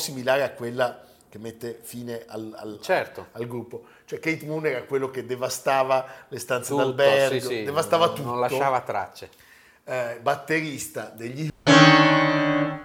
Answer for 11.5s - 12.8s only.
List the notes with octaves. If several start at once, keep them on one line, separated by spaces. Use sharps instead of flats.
D3 D#3 C#4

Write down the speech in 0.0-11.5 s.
similare a quella che mette fine al, al- Certo. al gruppo cioè Kate Moon era quello che devastava le stanze Tutto, d'albergo sì, sì, devastava non- tutto Non lasciava tracce. Eh, batterista degli